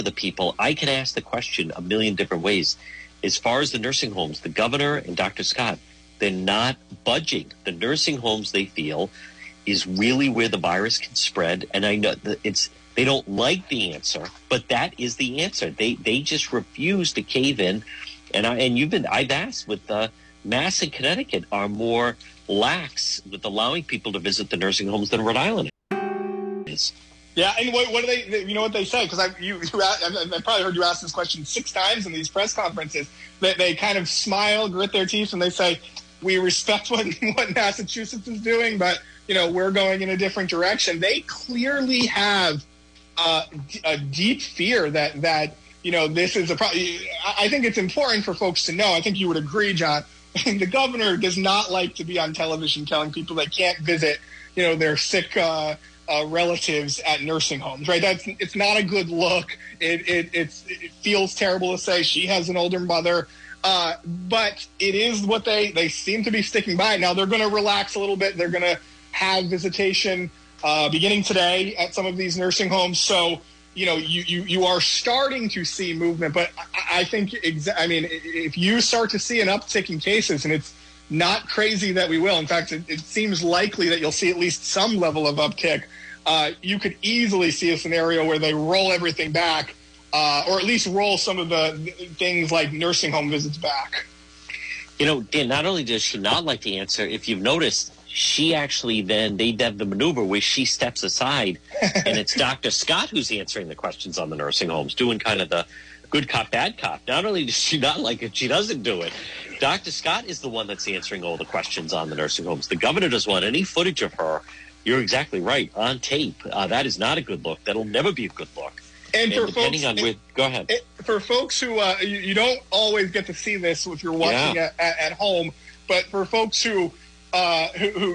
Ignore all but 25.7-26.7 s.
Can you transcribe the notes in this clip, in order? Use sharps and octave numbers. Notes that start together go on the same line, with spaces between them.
G#3 F#4 G4